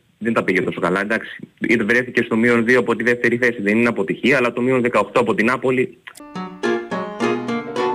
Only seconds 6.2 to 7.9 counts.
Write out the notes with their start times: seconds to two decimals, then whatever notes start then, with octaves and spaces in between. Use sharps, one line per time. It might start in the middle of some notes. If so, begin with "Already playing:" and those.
Already playing: D4
6.35 F#3
6.63 A#3 F4 G#4
6.91 F#3 G#3
7.20 B2 A#3 F4 G#4
7.48 D3 A#3
7.67 A#3
7.76 B3 D4 F#4 B4